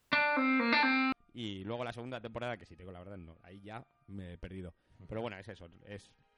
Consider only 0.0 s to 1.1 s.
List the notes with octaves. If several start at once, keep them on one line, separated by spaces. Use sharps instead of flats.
D4
C4
A#3
D4
C4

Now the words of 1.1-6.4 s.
Y luego la segunda temporada, que si te digo la verdad, no, ahí ya me he perdido. Pero bueno, es eso, es